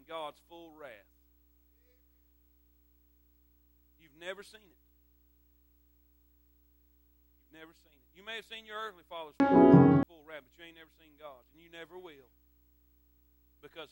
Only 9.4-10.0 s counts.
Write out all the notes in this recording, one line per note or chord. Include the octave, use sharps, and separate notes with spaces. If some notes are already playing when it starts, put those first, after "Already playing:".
Already playing: C#4
F#3 B3 E4 G#4
D#3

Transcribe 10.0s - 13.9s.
full wrath, but you ain't never seen God's, and you never will because